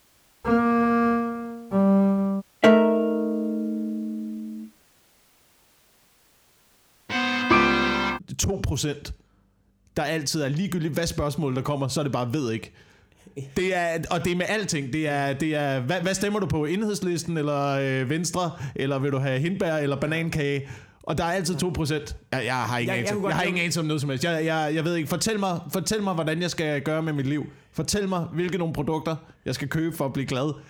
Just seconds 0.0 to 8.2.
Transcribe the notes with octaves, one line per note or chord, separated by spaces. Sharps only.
A#3
G3
A3 D#4 A#4 E5
G#2 B3 C5 F#5
C#2 G3 D6 D7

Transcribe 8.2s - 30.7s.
2%, der altid er ligegyldigt, hvad spørgsmål der kommer, så er det bare ved ikke. Det er, og det er med alting. Det er, det er hvad, hvad stemmer du på? Enhedslisten eller øh, Venstre? Eller vil du have hindbær eller banankage? Og der er altid 2%. Jeg, jeg har ingen Jeg- jeg anelse. godt Jeg har ingen anelse om noget som helst. Jeg, jeg, jeg ved ikke. Fortæl mig, fortæl mig, hvordan jeg skal gøre med mit liv. Fortæl mig, hvilke nogle produkter, jeg skal købe for at blive glad.